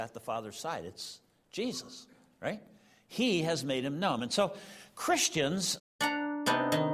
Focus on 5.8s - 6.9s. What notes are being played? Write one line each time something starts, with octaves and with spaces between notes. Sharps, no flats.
D4 F#5 A#5
C3 B3 D4 D#4
D#3 D#4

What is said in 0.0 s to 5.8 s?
at the Father's side? It's Jesus, right? He has made him known. And so Christians